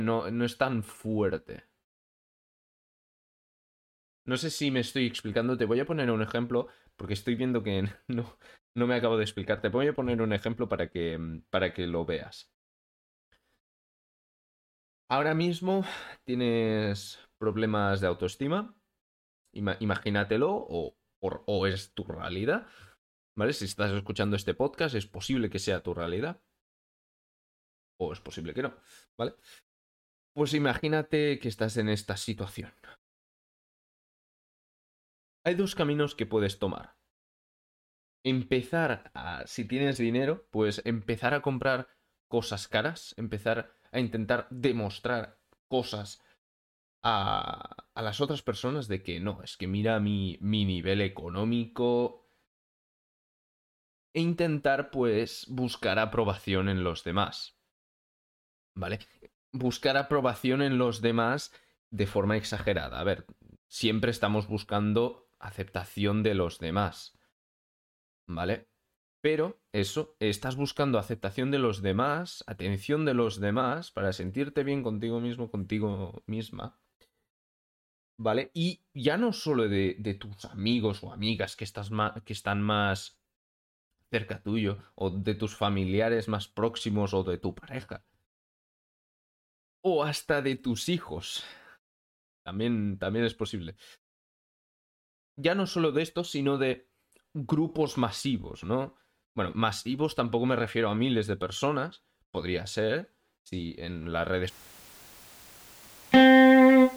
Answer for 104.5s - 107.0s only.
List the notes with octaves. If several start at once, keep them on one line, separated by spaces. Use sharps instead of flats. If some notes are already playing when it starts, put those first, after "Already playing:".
C4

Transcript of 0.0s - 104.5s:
No, no es tan fuerte. No sé si me estoy explicando. Te voy a poner un ejemplo porque estoy viendo que no, no me acabo de explicar. Te voy a poner un ejemplo para que, para que lo veas. Ahora mismo tienes problemas de autoestima. imagínatelo o, o es tu realidad. ¿Vale? Si estás escuchando este podcast, es posible que sea tu realidad o es posible que no, ¿vale? Pues imagínate que estás en esta situación. Hay dos caminos que puedes tomar. Empezar a, si tienes dinero, pues empezar a comprar cosas caras, empezar a intentar demostrar cosas a, a las otras personas de que no, es que mira mi, mi nivel económico, e intentar pues buscar aprobación en los demás. ¿vale? Buscar aprobación en los demás de forma exagerada. A ver, siempre estamos buscando aceptación de los demás, ¿vale? Pero eso, estás buscando aceptación de los demás, atención de los demás, para sentirte bien contigo mismo, contigo misma. ¿Vale? Y ya no solo de, tus amigos o amigas que, estás que están más cerca tuyo, o de tus familiares más próximos, o de tu pareja, o hasta de tus hijos. También, también es posible. Ya no solo de esto, sino de grupos masivos, ¿no? Bueno, masivos tampoco me refiero a miles de personas, podría ser, si en las redes